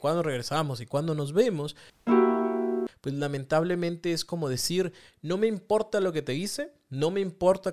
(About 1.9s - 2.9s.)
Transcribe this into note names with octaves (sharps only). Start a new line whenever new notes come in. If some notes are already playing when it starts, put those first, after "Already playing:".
A#3 E4 F#4 G4